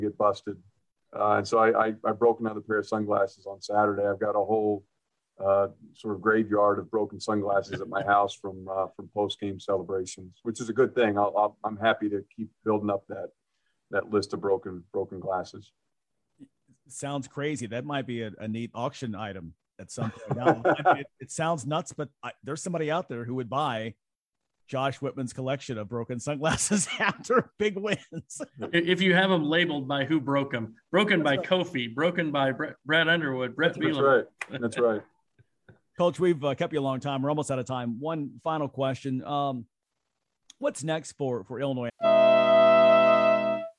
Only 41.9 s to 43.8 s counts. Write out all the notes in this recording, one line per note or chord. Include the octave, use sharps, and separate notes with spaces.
B2 G#3 D#4 E5